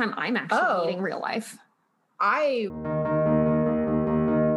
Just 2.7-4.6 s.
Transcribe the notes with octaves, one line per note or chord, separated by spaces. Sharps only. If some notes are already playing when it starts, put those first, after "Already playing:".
Already playing: D#2
D#3
D#3
D#2
D#3
D#2
D#2
D#2
D#3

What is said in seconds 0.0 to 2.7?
time I'm actually Oh. meeting real life. I